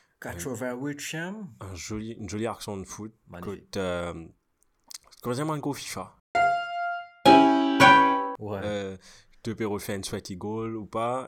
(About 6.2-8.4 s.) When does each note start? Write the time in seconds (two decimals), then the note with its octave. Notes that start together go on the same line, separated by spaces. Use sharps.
6.35 F5
7.25 C#4 E4 G4 G#5
7.80 B4 C#5 G5